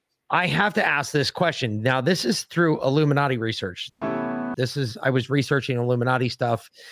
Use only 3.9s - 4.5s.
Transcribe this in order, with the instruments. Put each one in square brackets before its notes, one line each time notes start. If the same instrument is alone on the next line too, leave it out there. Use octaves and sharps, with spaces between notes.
[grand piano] C3 E3 A3 C#4 E4 [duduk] B3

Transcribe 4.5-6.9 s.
This is, I was researching Illuminati stuff